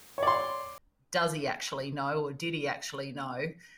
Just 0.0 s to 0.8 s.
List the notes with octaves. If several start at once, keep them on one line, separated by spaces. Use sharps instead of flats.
C#5 D5 C6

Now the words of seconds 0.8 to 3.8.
does he actually know, or did he actually know?